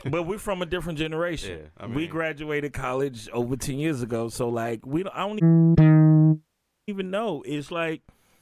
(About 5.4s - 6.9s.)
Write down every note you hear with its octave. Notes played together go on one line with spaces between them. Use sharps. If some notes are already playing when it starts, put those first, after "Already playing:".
Already playing: E3
D#3